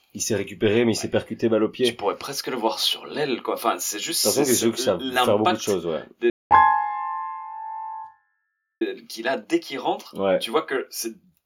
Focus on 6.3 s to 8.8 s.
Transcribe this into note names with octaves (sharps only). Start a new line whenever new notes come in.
G#5 A5 C6 G#6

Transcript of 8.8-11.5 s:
qu'il a dès qu'il rentre. Ouais. Tu vois que c'est